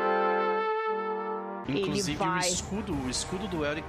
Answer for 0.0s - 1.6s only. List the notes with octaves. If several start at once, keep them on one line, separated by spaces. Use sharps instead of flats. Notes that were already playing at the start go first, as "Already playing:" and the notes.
Already playing: G3 C4 F4 A4
G3 A#3 F4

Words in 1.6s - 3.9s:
ele Inclusive vai. o escudo, o escudo do Elric